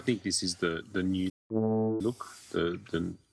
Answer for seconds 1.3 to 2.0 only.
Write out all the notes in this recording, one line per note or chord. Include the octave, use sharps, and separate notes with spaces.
A2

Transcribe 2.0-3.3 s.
look, the, the